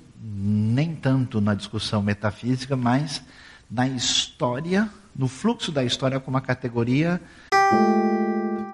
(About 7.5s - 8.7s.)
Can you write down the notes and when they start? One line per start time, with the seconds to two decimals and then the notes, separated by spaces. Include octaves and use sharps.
7.52 G4
7.71 G#3 A3 F4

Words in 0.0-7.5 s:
nem tanto na discussão metafísica, mas na história, no fluxo da história como uma categoria